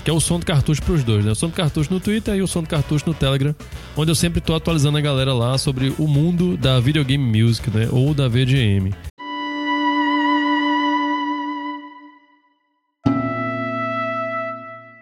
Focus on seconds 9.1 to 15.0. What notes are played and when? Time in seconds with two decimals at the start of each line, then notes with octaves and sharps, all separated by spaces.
9.25 D4 B5
13.06 A#2 C4 C#4 E5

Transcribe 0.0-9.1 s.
que é o Som do Cartucho pros dois, né? O Som do Cartucho no Twitter e o Som do Cartucho no Telegram, onde eu sempre tô atualizando a galera lá sobre o mundo da videogame music, né, ou da VGM.